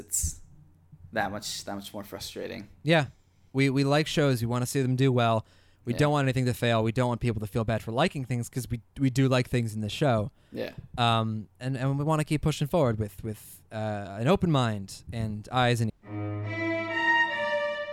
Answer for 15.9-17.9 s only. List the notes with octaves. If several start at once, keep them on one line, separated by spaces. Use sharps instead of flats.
G#2
E4
A#5
D5